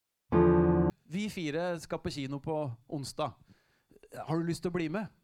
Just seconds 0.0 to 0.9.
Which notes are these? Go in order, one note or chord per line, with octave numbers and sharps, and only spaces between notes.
E2 D3 F3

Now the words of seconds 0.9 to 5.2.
vi fire skal på kino på onsdag. Har du lyst til å bli med?